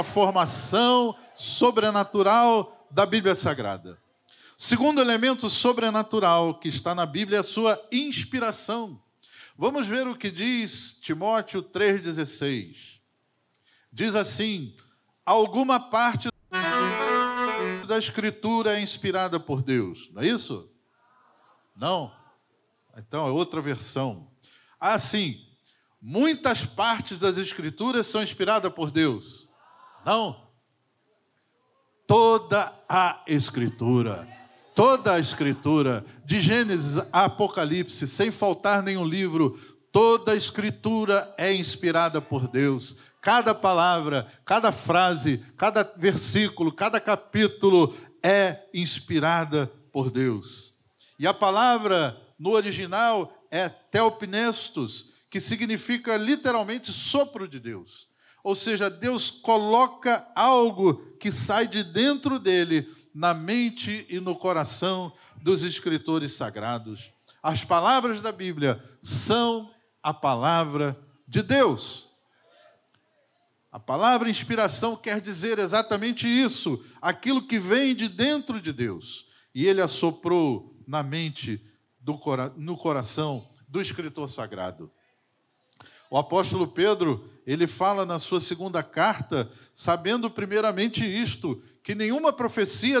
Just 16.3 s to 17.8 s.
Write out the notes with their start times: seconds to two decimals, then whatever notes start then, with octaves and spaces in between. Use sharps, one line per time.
16.53 F#3 F#4
16.62 E3 E4
16.71 B3
16.80 F#3
16.89 A3
17.00 C#4
17.06 B3
17.36 B3
17.47 A3
17.58 F#3